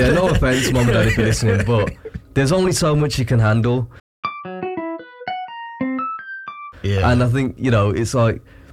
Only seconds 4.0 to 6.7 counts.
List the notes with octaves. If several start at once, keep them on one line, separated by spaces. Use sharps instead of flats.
D6
F#3
F#4
E4
B4
F#5
A#5
C4
E6
G6
D6